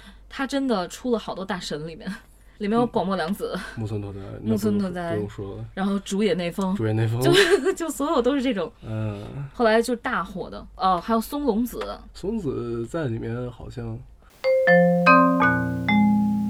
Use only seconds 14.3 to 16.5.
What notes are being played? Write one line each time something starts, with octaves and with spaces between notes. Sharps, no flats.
C5
F3 C5
C4 D5 C6 D#6 G6
E2 A#2 F#6
G#3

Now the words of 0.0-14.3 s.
它真的出了好多大神，里面里面有广末凉子，木村拓哉， 木村拓哉。不用说了，然后竹野内丰，就就所有都是这种，嗯，后来就大火的。哦，还有松隆子。松子在里面好像